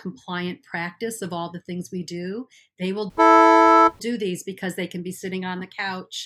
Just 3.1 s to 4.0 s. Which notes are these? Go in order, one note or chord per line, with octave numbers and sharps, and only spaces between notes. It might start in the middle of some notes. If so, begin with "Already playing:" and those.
E4 A4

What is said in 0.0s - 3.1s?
compliant practice of all the things we do. They will